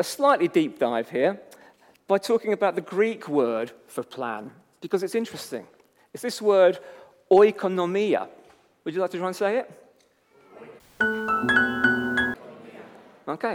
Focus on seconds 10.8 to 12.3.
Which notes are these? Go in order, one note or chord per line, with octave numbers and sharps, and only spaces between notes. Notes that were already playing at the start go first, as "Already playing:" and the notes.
A3 F#6
E6
B2
G#6
F#6
B2 F#6
G#6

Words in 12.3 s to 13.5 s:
Okay,